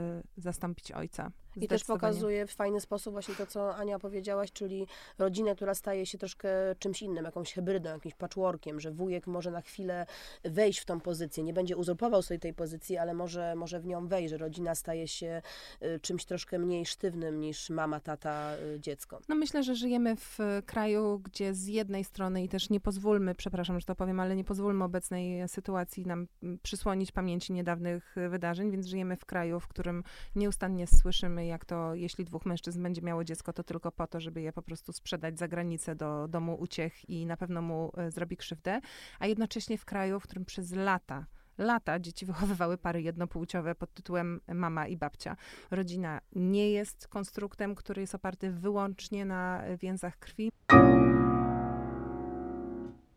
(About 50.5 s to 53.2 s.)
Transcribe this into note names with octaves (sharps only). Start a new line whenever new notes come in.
C2 A#2 C#4 D6 D#6 A#6